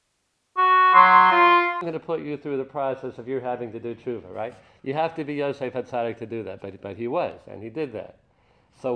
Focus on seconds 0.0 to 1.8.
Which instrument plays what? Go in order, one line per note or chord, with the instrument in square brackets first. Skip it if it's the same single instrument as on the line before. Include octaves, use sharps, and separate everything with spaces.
[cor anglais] F#4
[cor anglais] F#3 [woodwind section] C6
[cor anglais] F4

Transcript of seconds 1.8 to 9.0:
going to put you through the process of you having to do tshuva, right? You have to be Yosef Hatzadik to do that, but, but he was, and he did that. So